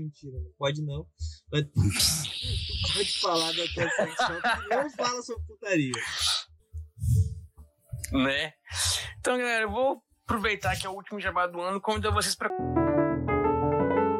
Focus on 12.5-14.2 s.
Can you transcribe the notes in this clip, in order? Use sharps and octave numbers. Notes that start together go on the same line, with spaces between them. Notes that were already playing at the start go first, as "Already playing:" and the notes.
Already playing: F#4
E1
D3 E4
D4
D3 E4
E1
D2 G#4
E1 A4
D3
A4
F#2 B4
B4
G#3 A4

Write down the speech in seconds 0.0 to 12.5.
Mentira, não pode não. Mas pode falar da tua secção que não fala sobre putaria. né? Então, galera, eu vou aproveitar que é o último jabá do ano, convidar vocês para